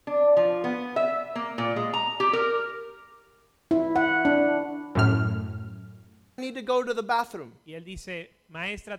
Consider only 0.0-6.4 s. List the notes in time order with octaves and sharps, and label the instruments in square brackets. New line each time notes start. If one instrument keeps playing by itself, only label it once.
[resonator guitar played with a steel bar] D4
F3
B3
E5
A#3
A#2
G#3
A#5
G4
A#4
[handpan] E4
F#5
D4
[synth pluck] F#2 A2 F6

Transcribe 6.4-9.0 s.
need to go to the bathroom. Y él dice, maestra,